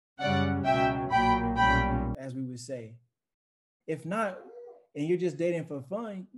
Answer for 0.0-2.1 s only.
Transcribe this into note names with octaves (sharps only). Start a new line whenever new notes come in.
F#2 C#3 G3 C#4 D5 F#5
C#2 B2 F#3 C#4 E5 G5
B1 A#2 F#3 A#3 G5 B5
B1 A#2 G3 C#4 G5 B5